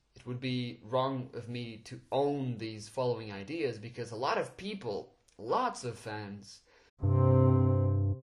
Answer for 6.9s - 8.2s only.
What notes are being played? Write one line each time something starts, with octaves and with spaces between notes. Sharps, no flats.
G2 C3 C4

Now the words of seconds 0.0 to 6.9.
It would be wrong of me to own these following ideas because a lot of people, lots of fans,